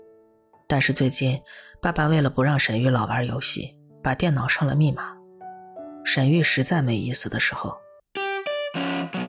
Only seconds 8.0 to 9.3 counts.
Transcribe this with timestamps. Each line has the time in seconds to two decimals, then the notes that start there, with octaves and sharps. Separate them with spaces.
8.17 G4
8.47 D5
8.75 F3 C#4
9.14 B2 F#3